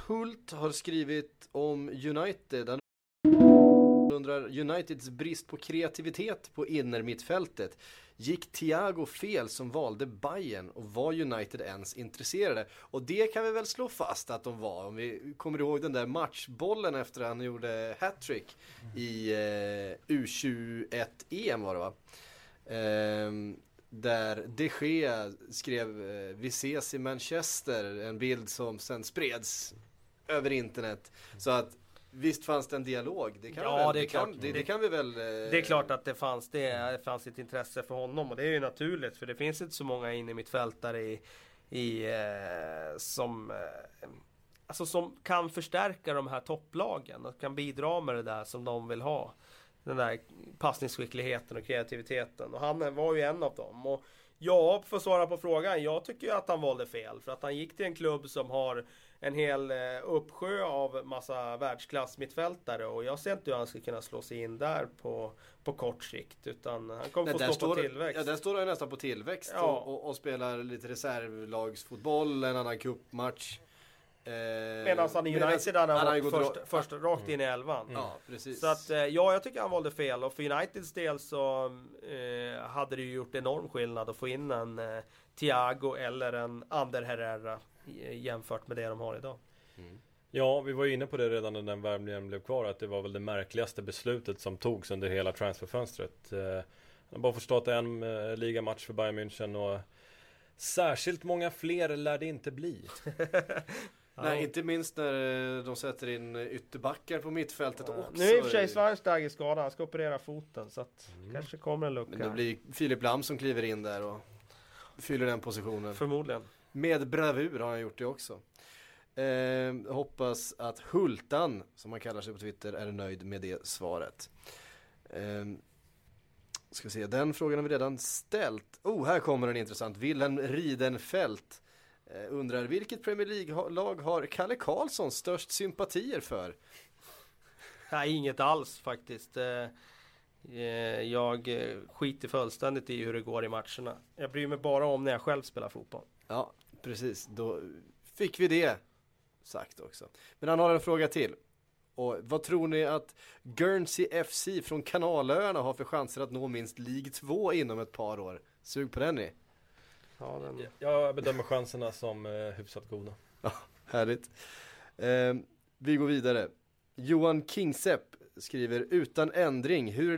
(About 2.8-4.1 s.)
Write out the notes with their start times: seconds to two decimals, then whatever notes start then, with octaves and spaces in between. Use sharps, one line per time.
3.25 D#4
3.32 E4
3.40 B3
3.48 D4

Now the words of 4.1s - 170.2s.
undrar Uniteds brist på kreativitet på innermittfältet. Gick Thiago fel som valde Bayern och var United ens intresserade? Och det kan vi väl slå fast att de var. Om vi kommer ihåg den där matchbollen efter att han gjorde hattrick i eh, U21-EM var det va? Ehm, där de Gea skrev eh, Vi ses i Manchester, en bild som sen spreds över internet. Så att visst fanns det en dialog, det kan, Ja, väl, det det kan, det, det kan vi väl... eh, Det är klart att det fanns, det, fanns ett intresse för honom och det är ju naturligt för det finns inte så många in i mitt fältare i, i eh, som eh, Alltså som kan förstärka de här topplagen och kan bidra med det där som de vill ha. Den där passningsskickligheten och kreativiteten och han var ju en av dem. Och ja, för att svara på frågan. Jag tycker ju att han valde fel för att han gick till en klubb som har en hel eh, uppsjö av massa världsklass mittfältare och jag ser inte hur han ska kunna slå sig in där på, på kort sikt utan han kommer Nej, få stå på står, tillväxt. Ja, där står han ju nästan på tillväxt Ja. och, och, och spelar lite reservlagsfotboll, en annan cupmatch. Eh, Medan han i United han har har varit gått först, ra- först rakt in i elvan. Ja, precis. Så att eh, ja, jag tycker han valde fel och för Uniteds del så eh, hade det ju gjort enorm skillnad att få in en eh, Thiago eller en Ander Herrera eh, jämfört med det de har idag. Ja, vi var ju inne på det redan när den värvningen blev kvar att det var väl det märkligaste beslutet som togs under hela transferfönstret. Eh, Han har bara fått starta en eh, ligamatch för Bayern München och särskilt många fler lär det inte bli. Nej, inte minst när eh, de sätter in eh, ytterbackar på mittfältet också. Nu är i och för sig Schweinsteiger skadad, han ska operera foten så att kanske kommer en lucka. Men det blir Filip Lam som kliver in där och fyller den positionen. Förmodligen. Med bravur har han gjort det också. Eh, hoppas att Hultan, som han kallar sig på Twitter, är nöjd med det svaret. Ehm, ska se, den frågan har vi redan ställt. Oh, här kommer en intressant. Wilhelm Ridenfelt eh, undrar vilket Premier League-lag har Kalle Karlsson störst sympatier för? Nej, inget alls faktiskt. Eh, eh, jag eh, skiter fullständigt i hur det går i matcherna. Jag bryr mig bara om när jag själv spelar fotboll. Ja, precis. Då fick vi det sagt också. Men han har en fråga till. Och vad tror ni att Guernsey FC från Kanalöarna har för chanser att nå minst League 2 inom ett par år? Sug på den ni. Ja, den... Jag bedömer chanserna som eh, hyfsat goda. Ja, härligt. Eh, vi går vidare. Johan Kingsepp skriver utan ändring, hur